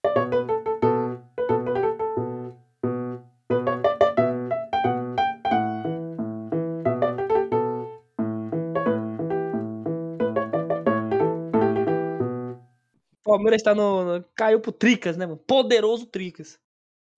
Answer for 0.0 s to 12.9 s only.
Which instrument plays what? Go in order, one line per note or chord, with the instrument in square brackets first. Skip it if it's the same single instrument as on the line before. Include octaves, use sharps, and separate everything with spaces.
[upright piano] D5
B2 C#5
B4
A4
A4
B2 A4
B4
B2 A4
B4
G4
A4
A4
B2
B2
B2 B4
C#5
D5
D5
B2 E5
E5
G5
B2 F#5
G5
G5
A2 F#5
E3
A2
E3
B2 E5
D5
G4
A4
G4
B2 A4
A2
E3
C#5
A2 B4
E3
G4
A2
E3
A2 B4
C#5
E3 D5
D5
A2 C#5
G4
E3 A4
A2 A4
G4
G4
E3 G4
B2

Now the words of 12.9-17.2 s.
O Palmeiras tá no. no- Caiu pro Tricas, né, mano? Poderoso Tricas.